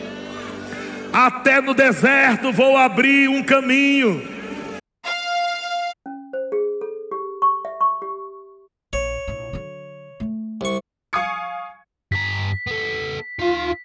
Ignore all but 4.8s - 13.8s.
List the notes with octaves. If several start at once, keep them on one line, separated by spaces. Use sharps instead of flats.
F5
C#4
C5
G#4
A4
G4
C#6
E5
C#6
G4
A#1 C#5
A#1 E4
D3 F#3
A3
C2 C#6
F5 G#5 C#6 D#6 G#6 C#7
G2 A#5 B6
B3 A4
D#4 F4 F5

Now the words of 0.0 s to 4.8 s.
até no deserto vou abrir um caminho.